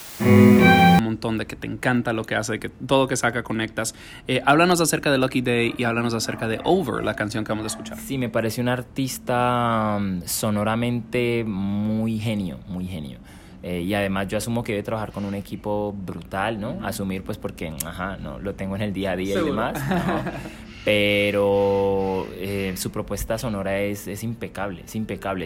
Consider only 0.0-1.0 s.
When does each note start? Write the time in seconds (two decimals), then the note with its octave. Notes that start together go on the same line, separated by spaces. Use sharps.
0.20 G#2 B2
0.59 F2 G5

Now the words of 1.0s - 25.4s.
un montón, de que te encanta lo que hace, de que todo que saca conectas. Eh, háblanos acerca de Lucky Day y háblanos acerca de Over, la canción que vamos a escuchar. Sí, me parece un artista mm, sonoramente muy genio, muy genio. Eh, y además yo asumo que debe trabajar con un equipo brutal, ¿no? Asumir pues porque, ajá, no, lo tengo en el día a día y demás. ¿no? pero eh, su propuesta sonora es, es, impecable, es impecable.